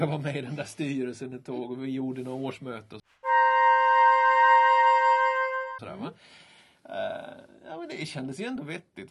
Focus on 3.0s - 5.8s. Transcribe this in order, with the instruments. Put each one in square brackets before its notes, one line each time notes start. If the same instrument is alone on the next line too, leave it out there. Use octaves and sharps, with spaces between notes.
[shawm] C5 [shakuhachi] A#5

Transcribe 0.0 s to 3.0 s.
Jag var med i den där styrelsen ett tag och vi gjorde några årsmöte och